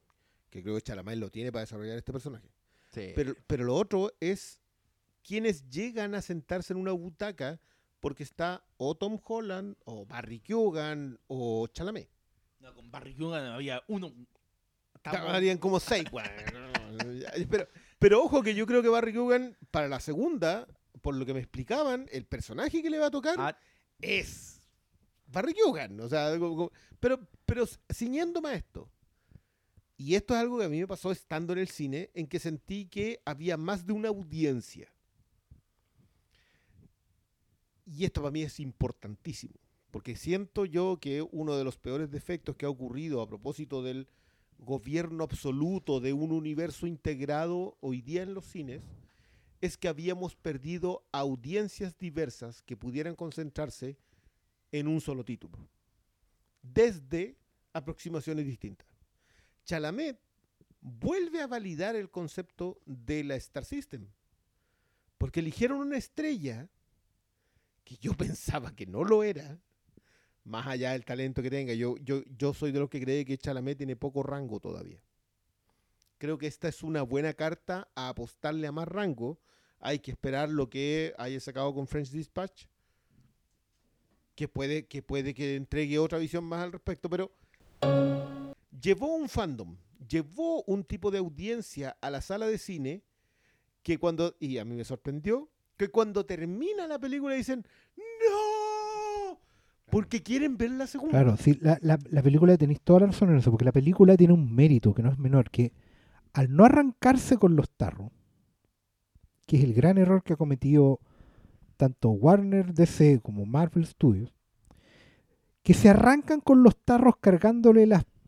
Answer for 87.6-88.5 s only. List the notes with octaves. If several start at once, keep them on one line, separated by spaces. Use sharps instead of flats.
C#3 C#4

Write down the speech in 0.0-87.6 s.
Que creo que Chalamet lo tiene para desarrollar este personaje. Pero, pero lo otro es quienes llegan a sentarse en una butaca porque está o Tom Holland, o Barry Keoghan, o Chalamet. No, con Barry Keoghan había uno. Harían como seis, pero, pero ojo que yo creo que Barry Keoghan, para la segunda, por lo que me explicaban, el personaje que le va a tocar Ah, es Barry Keoghan. O sea, como- como- pero, pero ciñéndome a esto. Y esto es algo que a mí me pasó estando en el cine, en que sentí que había más de una audiencia. Y esto para mí es importantísimo, porque siento yo que uno de los peores defectos que ha ocurrido a propósito del gobierno absoluto de un universo integrado hoy día en los cines es que habíamos perdido audiencias diversas que pudieran concentrarse en un solo título, desde aproximaciones distintas. Chalamet vuelve a validar el concepto de la Star System, porque eligieron una estrella que yo pensaba que no lo era, más allá del talento que tenga. Yo, yo, yo soy de los que cree que Chalamet tiene poco rango todavía. Creo que esta es una buena carta a apostarle a más rango. Hay que esperar lo que haya sacado con French Dispatch, que puede que, puede que entregue otra visión más al respecto, pero